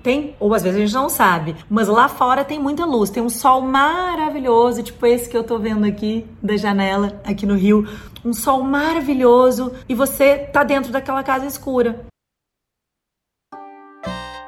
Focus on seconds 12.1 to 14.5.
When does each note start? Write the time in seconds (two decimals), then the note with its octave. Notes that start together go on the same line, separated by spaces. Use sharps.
13.52 D4 G4
14.03 B1 C5 D5 E5 A#5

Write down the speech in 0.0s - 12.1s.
Tem, ou às vezes a gente não sabe, mas lá fora tem muita luz. Tem um sol maravilhoso, tipo esse que eu tô vendo aqui da janela, aqui no Rio um sol maravilhoso e você tá dentro daquela casa escura.